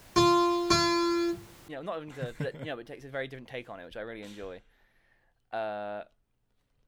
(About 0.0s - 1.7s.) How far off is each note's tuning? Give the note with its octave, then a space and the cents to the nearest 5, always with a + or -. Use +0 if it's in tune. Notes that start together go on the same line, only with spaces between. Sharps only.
F4 -10
F4 -35